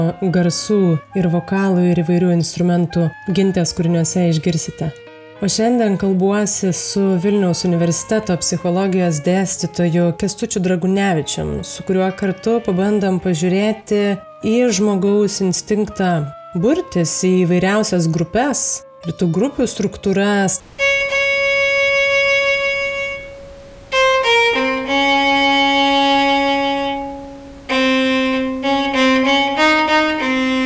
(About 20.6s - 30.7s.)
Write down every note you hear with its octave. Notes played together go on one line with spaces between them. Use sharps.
C#5
C#5
C5
A#4
C4
C#4
C4
C#4
C4
C#4
D#4
D#4
C4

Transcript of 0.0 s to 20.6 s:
garsų ir vokalų ir įvairių instrumentų gintės kūriniuose išgirsite. O šiandien kalbuosi su Vilniaus universiteto psichologijos dėstytoju Kestučiu Dragunevičiam, su kuriuo kartu pabandom pažiūrėti į žmogaus instinktą burtis į įvairiausias grupės ir tų grupių struktūras,